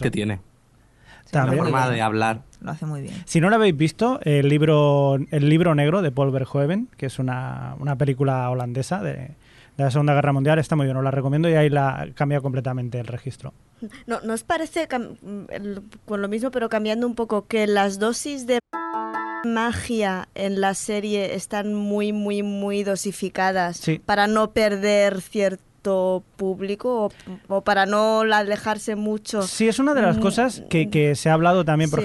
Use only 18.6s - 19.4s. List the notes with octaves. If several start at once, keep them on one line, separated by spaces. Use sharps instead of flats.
E4 A5
A3
E4 A5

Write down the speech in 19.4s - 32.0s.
magia en la serie están muy, muy, muy dosificadas Sí. para no perder cierto público o, o para no alejarse mucho? Sí, es una de las Mm, cosas que, que se ha hablado también, por Sí.